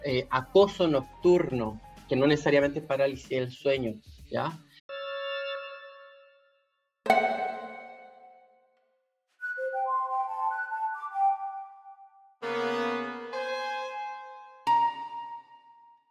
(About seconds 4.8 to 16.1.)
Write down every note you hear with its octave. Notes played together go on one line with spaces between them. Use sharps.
C#5 E6 F6 A6
C5 F#5
F#6
C5
G5
C6
G5
A5
F#6
A5
D6
G5
C#3 A#3 B3
C5 G#5
A#5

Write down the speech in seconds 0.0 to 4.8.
Eh, acoso nocturno, que no necesariamente es parálisis del sueño, ¿ya?